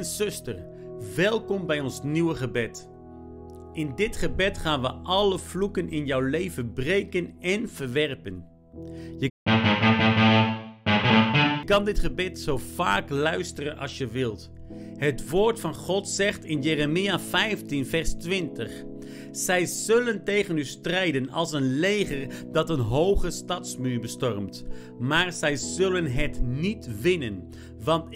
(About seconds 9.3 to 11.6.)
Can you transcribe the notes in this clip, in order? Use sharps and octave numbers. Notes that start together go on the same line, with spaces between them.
A2
G#2
A2
A2
A2
G#2
B2
A2
D3